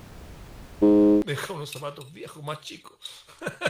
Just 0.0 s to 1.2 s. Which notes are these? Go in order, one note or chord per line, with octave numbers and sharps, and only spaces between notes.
G#2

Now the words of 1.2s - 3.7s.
Me dejaron los zapatos viejos, más chicos.